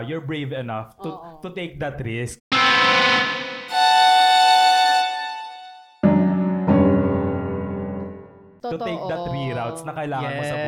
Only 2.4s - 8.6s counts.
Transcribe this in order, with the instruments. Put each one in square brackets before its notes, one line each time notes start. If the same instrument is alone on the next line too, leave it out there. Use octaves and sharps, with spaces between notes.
[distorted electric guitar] B3 C4
[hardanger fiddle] F#5 A5
[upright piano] F#2 F#3 D4
F1 G2 C#4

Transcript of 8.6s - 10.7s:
To Totoo. take that reroutes na kailangan mo sa Yes.